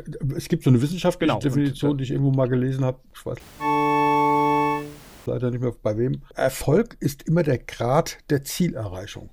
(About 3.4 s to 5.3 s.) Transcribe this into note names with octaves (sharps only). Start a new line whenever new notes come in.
D3 A5 C#6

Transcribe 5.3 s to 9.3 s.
leider nicht mehr bei wem. Erfolg ist immer der Grad der Zielerreichung.